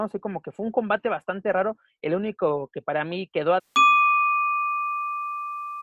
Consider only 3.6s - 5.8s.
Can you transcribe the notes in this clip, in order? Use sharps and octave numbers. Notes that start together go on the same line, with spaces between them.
D6 D#7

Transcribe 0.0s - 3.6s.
Así como que fue un combate bastante raro, el único que para mí quedó a